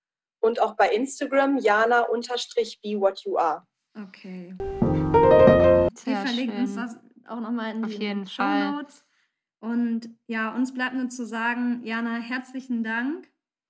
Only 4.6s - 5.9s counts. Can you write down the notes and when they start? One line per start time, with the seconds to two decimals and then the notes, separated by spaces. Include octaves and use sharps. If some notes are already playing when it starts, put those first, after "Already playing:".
Already playing: G4
4.82 F2 D#3
5.14 A#4
5.23 C5
5.31 D#5
5.39 C5
5.47 F2 F3 D#5
5.60 D#5
5.64 C5